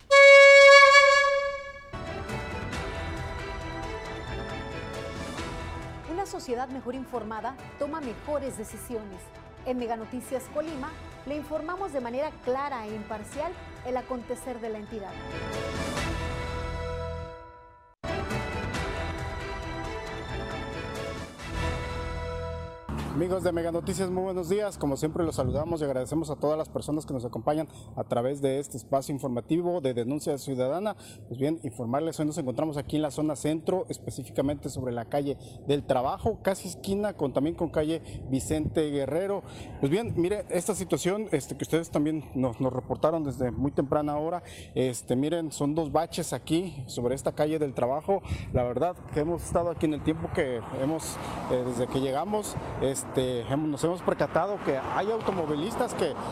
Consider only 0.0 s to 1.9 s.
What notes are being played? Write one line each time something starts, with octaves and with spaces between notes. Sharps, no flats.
C#5